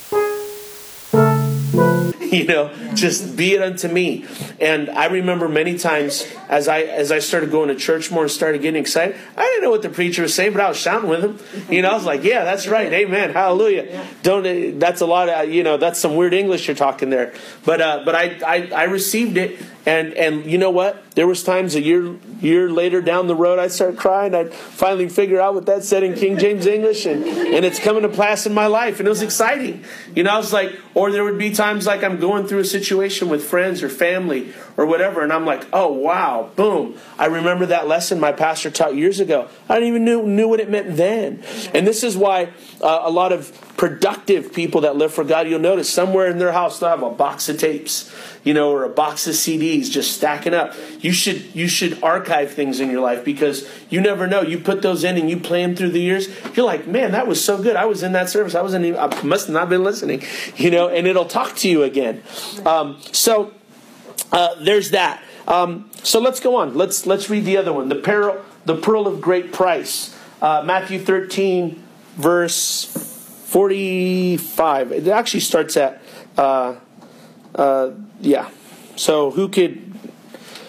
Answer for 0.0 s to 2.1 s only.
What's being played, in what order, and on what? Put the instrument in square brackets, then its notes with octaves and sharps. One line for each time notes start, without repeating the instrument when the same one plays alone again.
[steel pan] G#4
[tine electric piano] C#3 [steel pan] A3 A4 A#4
[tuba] F3 [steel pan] A3 B4